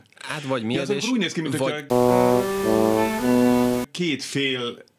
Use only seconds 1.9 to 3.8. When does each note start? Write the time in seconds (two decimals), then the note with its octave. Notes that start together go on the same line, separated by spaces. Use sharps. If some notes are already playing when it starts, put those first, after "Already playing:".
Already playing: B2
2.08 F#3
2.36 G3
2.64 A2
2.93 A3
3.21 B2 B3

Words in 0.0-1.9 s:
Hát vagy mélyedés. Ja, úgy néz ki, mint vagy...